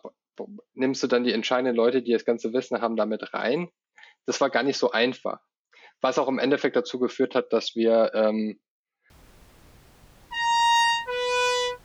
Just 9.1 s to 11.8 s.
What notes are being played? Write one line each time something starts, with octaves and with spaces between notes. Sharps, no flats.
A#5
B4